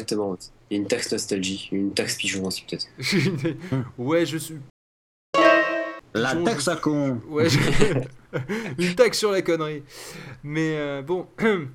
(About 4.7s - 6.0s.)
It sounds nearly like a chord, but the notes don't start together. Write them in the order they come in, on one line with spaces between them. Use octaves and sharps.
C#5 E4 D#5 C5